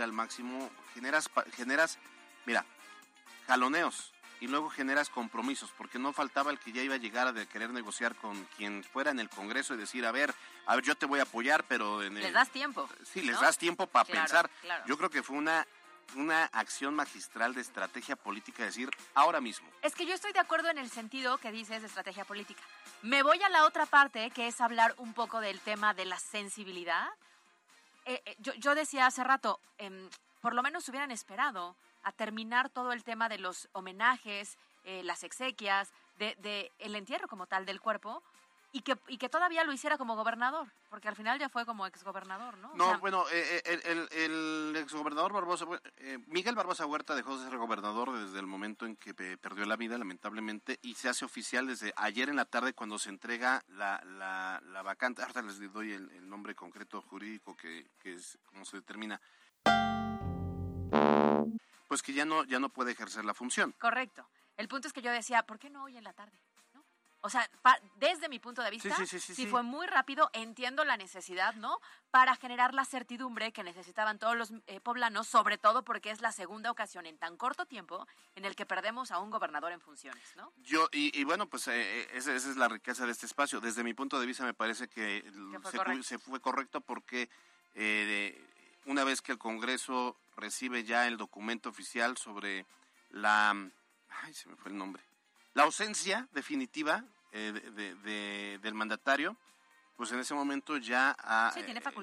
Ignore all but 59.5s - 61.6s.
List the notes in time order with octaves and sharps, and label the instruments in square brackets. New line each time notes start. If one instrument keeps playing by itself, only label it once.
[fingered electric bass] F#1 A3 [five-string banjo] G4 F5
[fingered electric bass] F#1 F2
[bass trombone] D2 [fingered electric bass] A3 A#3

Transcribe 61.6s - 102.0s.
Pues que ya no, ya no puede ejercer la función. Correcto. El punto es que yo decía, ¿por qué no hoy en la tarde? ¿No? O sea, pa- desde mi punto de vista, Sí, sí, sí, sí, sí. fue muy rápido, entiendo la necesidad, ¿no? Para generar la certidumbre que necesitaban todos los eh, poblanos, sobre todo porque es la segunda ocasión en tan corto tiempo en el que perdemos a un gobernador en funciones, ¿no? Yo, y, y bueno, pues eh, eh, esa, esa es la riqueza de este espacio. Desde mi punto de vista me parece que, fue se, correcto. se fue correcto porque eh, una vez que el Congreso recibe ya el documento oficial sobre la... Ay, se me fue el nombre. La ausencia definitiva eh, de- de- de- del mandatario, pues en ese momento ya, ha, Sí, tiene eh,